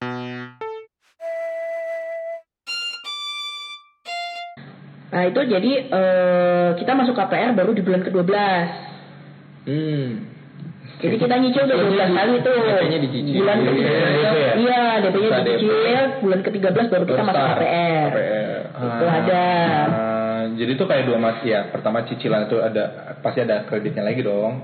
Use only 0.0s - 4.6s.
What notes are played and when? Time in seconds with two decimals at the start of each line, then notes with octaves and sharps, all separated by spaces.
0.01 B2
0.61 A4
1.21 E5
2.67 F6
3.05 D6
4.05 F5